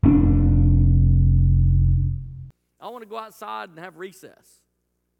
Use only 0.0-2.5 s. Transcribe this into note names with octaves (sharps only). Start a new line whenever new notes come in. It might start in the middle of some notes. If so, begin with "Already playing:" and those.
F1 C#4 D4